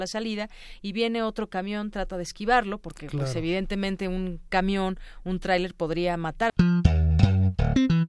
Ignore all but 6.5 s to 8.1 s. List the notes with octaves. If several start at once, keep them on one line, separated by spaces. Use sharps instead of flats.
F3
D#2
F#2
D1
C4
E3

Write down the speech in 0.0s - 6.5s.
la salida y viene otro camión trata de esquivarlo porque pues evidentemente un camión un tráiler podría matar